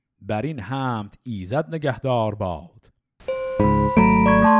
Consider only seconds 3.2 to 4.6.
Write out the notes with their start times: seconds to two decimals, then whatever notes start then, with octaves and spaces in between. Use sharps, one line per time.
3.28 C5
3.60 C#2 G#2 C5 B5
3.97 G#1 F#3 A3 A#5 B5 D7
4.26 D5 C#6 G#6
4.42 A3 A5 C6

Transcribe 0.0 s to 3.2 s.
بر این همت ایزد نگهدار باد.